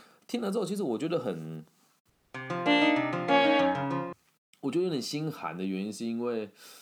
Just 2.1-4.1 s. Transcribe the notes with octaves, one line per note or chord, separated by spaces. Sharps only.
C3
F3
A#3 D4
D#4
C3
F3
A#3 C#4
D#4
F#2
C#3
F3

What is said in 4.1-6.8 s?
我觉得有点心寒的原因，是因为